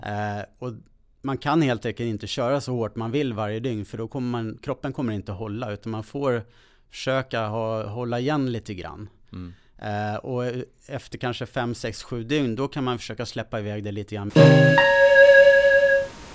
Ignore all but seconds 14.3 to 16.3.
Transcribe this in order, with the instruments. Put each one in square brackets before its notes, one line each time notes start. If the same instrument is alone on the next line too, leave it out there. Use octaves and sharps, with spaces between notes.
[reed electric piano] C3 D#3 [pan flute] C#5
[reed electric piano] A#5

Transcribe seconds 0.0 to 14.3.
Eh, och man kan helt enkelt inte köra så hårt man vill varje dygn för då kommer man, kroppen kommer inte hålla utan man får försöka ha, hålla igen lite grann. Mm. Eh, och efter kanske 5, 6, 7 dygn då kan man försöka släppa iväg det lite grann